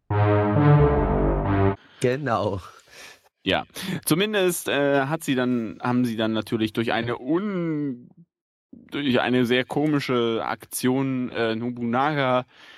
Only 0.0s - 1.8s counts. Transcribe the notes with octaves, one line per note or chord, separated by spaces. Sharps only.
G#2
D3
C#2
G1
G2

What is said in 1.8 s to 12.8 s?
Genau. Ja, zumindest äh, hat sie dann, haben sie dann natürlich durch eine un, durch eine sehr komische Aktion äh, Nobunaga